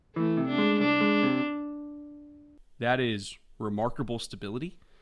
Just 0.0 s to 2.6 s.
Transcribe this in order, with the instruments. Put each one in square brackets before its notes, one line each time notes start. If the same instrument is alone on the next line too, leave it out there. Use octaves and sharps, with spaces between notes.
[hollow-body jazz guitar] E3 [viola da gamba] A3
[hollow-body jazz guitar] C3
[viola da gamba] D4
[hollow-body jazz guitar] G#3
[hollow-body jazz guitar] C2 [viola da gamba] D4
[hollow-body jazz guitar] G#3
C3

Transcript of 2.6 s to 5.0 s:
That is remarkable stability,